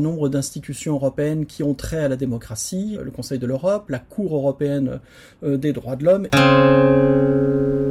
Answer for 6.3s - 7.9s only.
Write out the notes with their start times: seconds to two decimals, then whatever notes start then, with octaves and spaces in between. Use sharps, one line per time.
6.33 C#3 C4